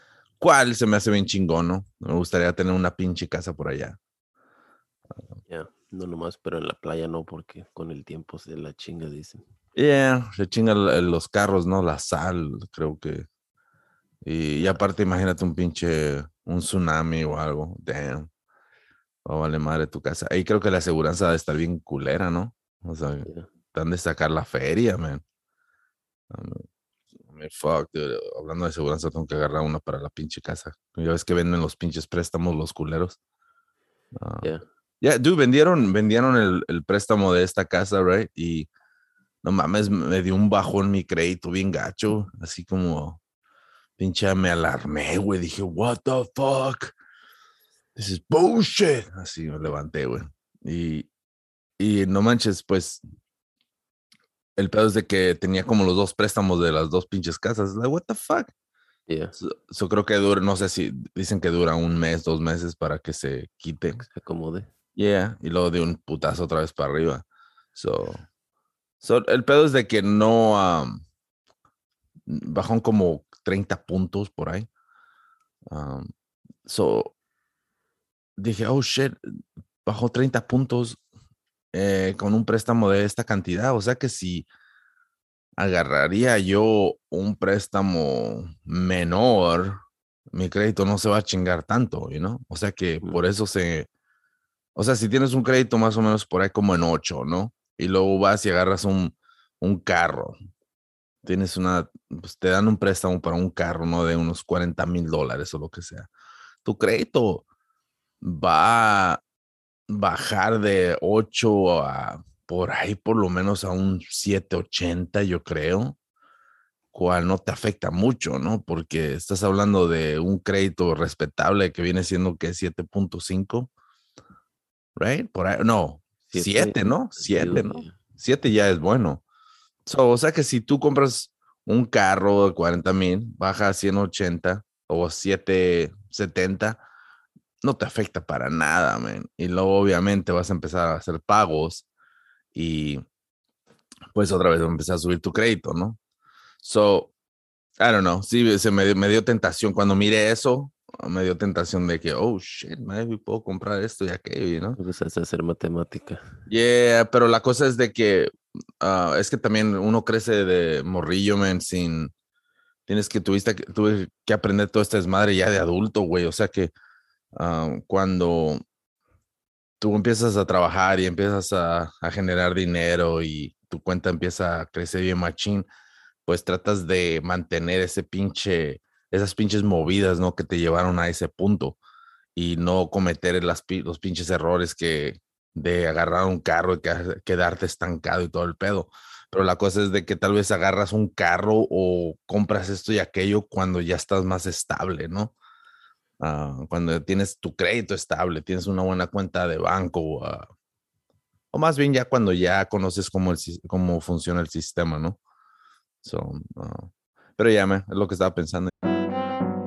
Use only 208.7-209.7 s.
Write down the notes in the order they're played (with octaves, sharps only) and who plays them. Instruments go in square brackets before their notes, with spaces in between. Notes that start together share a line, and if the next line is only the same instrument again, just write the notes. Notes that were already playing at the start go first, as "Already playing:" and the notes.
[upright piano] G2 F#3 B3 [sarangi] E4
[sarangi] C4
[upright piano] G2 F#3 B3